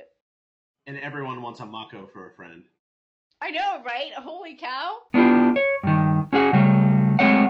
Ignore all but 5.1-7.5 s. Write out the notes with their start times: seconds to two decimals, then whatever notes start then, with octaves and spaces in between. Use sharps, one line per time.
5.14 B3 D4 E4 F4 G4
5.56 C#5
5.83 G2 D#3
6.33 C#4 F#4 G#4 F#5
6.53 C#3 F#3 G3 A3
7.19 F#3 G#3 A3 C4 C#5 F#5